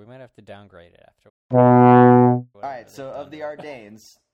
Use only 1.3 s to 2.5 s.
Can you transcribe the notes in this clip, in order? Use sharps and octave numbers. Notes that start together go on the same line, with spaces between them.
B2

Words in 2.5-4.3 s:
All right. So of done the. Ardennes,